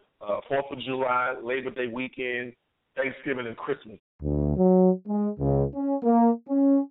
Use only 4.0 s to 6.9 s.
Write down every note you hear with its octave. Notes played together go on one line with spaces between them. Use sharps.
D2
F#3
G#3
C#2
C#4
A#3
C#4